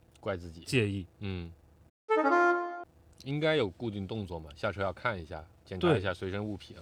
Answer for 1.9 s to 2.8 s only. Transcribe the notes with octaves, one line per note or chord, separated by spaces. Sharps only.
A4
D#4
C#4
F4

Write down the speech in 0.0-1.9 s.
怪自己。介意。嗯，